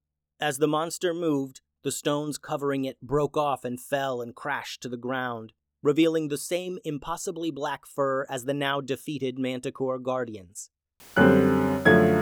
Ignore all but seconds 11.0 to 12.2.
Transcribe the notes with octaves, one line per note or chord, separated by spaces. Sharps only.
F#2 D3 G3 C4 F#6
F#2 D3 F3 A3 G#6